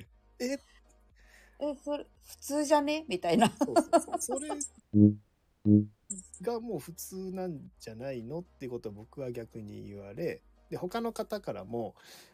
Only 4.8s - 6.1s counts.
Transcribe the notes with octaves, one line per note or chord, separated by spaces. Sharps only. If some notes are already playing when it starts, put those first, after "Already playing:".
G#2
G#2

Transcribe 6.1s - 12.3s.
がもう普通なんじゃないのっていうことを僕は逆に言われで他の方からも